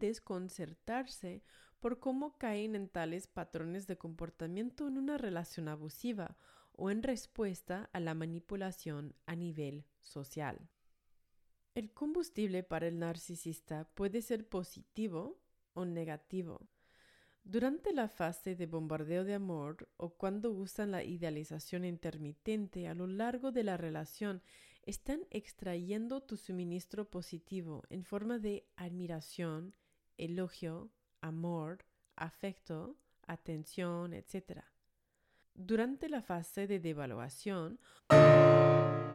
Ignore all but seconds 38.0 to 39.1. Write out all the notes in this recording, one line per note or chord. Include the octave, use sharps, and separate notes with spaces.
A#2 D3 C#4 D#5 E6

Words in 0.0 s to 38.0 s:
desconcertarse por cómo caen en tales patrones de comportamiento en una relación abusiva o en respuesta a la manipulación a nivel social. El combustible para el narcisista puede ser positivo o negativo. Durante la fase de bombardeo de amor o cuando usan la idealización intermitente a lo largo de la relación, están extrayendo tu suministro positivo en forma de admiración, elogio, amor, afecto, atención, etc. Durante la fase de devaluación